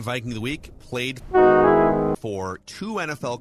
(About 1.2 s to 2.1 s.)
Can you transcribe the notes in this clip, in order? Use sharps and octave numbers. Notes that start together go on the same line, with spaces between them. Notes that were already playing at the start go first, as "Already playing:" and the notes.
D#3 G#3 B3 D#4 F#4
E4 G#4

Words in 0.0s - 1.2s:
Viking of the week played